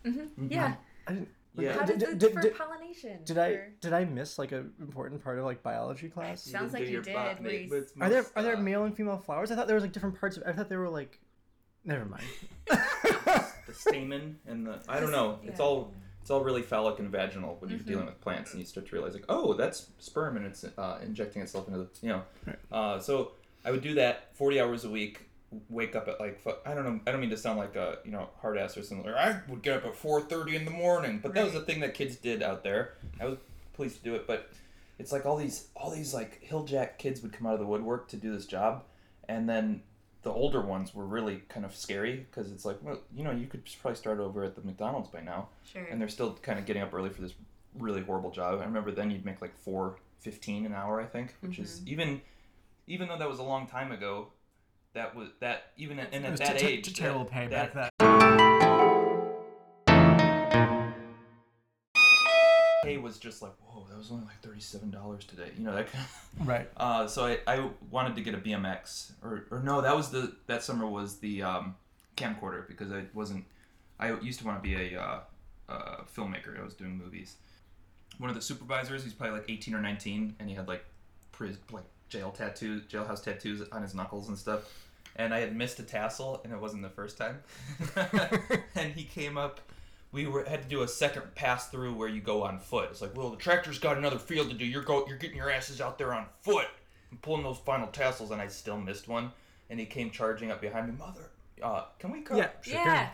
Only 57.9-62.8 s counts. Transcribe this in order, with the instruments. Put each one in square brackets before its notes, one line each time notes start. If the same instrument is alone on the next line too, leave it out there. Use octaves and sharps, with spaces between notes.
[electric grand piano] C2 A2 C#6 [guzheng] A3
[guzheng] G4 A5 [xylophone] E6 D7
[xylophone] B5 F#7 [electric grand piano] B6
[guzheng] F3 E4 [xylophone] G5
[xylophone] G#4 F#5
[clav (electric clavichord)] F2 C#3 E3 A3 D#4 A4
D#4
A#2 D#4
[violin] D#6
E5